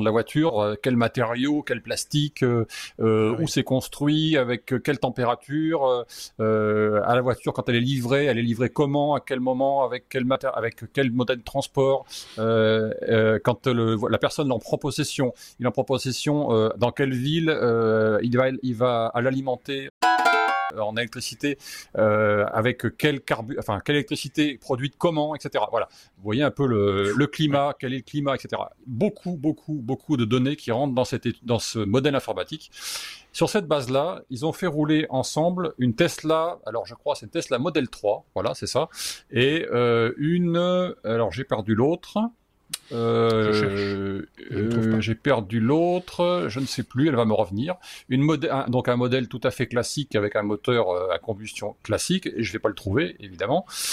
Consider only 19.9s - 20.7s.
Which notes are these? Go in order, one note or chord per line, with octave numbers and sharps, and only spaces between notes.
E4 F#5 G#5
E4 G#5
F5 G5
A4
C#5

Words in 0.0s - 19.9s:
de la voiture, euh, quel matériau, quel plastique, euh, où c'est construit, avec quelle température, à la voiture quand elle est livrée, elle est livrée comment, à quel moment, avec quel matériau, avec quel modèle de transport, quand le, la personne en prend possession, il en prend possession dans quelle ville, il va il va à l'alimenter